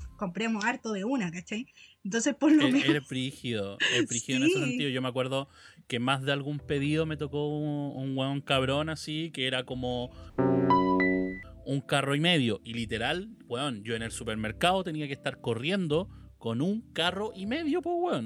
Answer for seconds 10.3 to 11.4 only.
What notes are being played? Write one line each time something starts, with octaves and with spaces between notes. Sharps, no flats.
F#2 C3
B5
B6